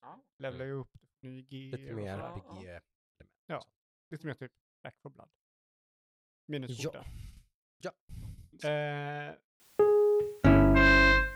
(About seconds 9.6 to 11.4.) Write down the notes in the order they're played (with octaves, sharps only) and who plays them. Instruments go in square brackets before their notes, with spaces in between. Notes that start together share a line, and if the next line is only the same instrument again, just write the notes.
[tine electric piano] G#4
[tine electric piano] G1 [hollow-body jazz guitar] C#4 E4
[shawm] C5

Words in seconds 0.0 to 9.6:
Ja. Levlar ju upp, ny gear. Lite mer så. Ja, RPG. Ja. Lite mer typ Back for Blood. Minus Ja. Ja. Eh,